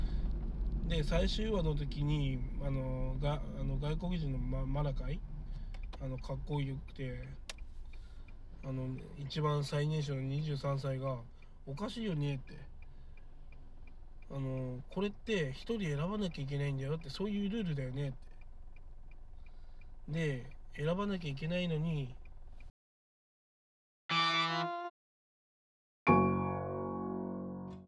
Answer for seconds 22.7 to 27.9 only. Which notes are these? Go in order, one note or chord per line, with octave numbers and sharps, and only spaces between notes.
E3 D6
F4
F#1 F#4 G#5 C#6 D7